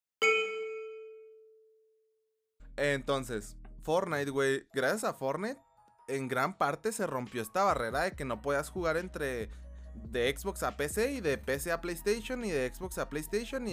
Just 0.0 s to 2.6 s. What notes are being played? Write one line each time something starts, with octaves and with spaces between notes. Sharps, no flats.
A4 C#7 D#7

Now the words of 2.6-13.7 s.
Entonces, Fortnite, güey, gracias a Fortnite, en gran parte se rompió esta barrera de que no podías jugar entre de Xbox a PC y de PC a PlayStation y de Xbox a PlayStation y